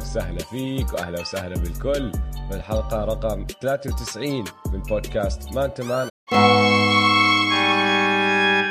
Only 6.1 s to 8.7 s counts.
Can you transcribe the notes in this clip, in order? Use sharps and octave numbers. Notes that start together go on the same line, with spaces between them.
G#2 B3 C6 C#6 E6
G3 G#5 G#6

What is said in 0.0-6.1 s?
وسهلا فيك وأهلا وسهلا بالكل. بالحلقة رقم 93 من بودكاست Man to Man